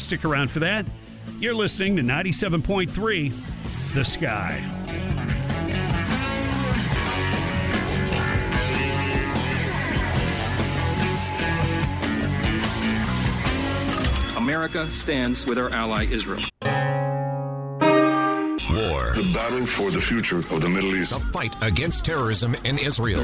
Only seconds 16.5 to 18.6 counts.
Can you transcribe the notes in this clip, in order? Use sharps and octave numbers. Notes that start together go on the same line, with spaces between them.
C#3 C4
D#4 G4